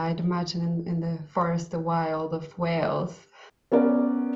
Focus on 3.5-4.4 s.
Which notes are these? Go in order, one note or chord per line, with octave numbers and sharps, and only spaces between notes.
B3 C#4 A#4 D5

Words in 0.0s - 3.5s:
i'd imagine in, in the forest the wild of wales